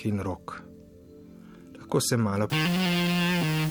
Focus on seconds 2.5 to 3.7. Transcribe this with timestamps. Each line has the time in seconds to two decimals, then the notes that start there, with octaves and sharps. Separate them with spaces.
2.52 D#3
2.65 F3
2.76 F#3
2.85 F3
3.43 D#3